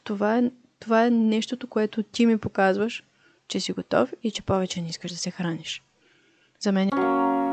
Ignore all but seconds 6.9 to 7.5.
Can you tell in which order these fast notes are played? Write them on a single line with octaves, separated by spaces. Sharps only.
C#4 F#3 A#3